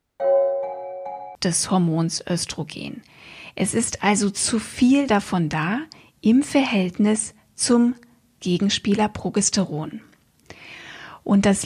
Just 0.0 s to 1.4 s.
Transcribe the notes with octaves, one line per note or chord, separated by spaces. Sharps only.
F#4 A#4 C#5 F5 G5
F#5 G#5
F#5 G#5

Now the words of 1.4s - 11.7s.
des Hormons Östrogen. Es ist also zu viel davon da im Verhältnis zum Gegenspieler Progesteron. Und das